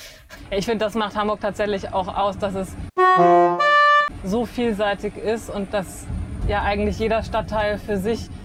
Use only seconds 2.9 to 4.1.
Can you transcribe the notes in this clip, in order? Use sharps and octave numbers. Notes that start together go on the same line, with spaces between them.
F#4
F3
D5